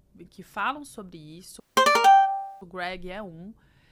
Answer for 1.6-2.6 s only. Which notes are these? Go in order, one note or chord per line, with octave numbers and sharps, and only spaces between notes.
C5
D5
A#4
G5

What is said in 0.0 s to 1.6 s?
que falam sobre isso.